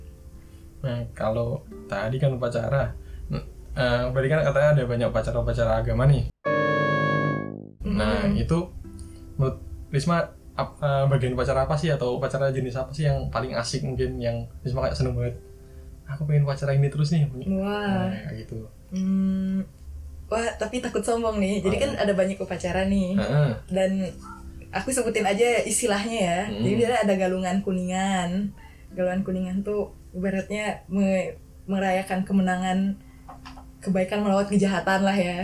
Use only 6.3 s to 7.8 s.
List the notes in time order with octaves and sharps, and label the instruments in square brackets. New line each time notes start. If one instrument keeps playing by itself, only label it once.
[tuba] G#1 [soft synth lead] D3 [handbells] A#4 D5 [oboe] C#5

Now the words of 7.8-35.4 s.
Nah itu menurut Risma ap- eh, bagian upacara apa sih atau upacara jenis apa sih yang paling asik mungkin yang Risma kayak seneng banget? Aku pengen upacara ini terus nih. wah. Nah, kayak gitu. Hmm, wah tapi takut sombong nih. Jadi kan ada banyak upacara nih. Dan aku sebutin aja istilahnya ya. Hmm. Jadi dia ada galungan kuningan. Galungan kuningan tuh ibaratnya me- merayakan kemenangan kebaikan melawan kejahatan lah ya.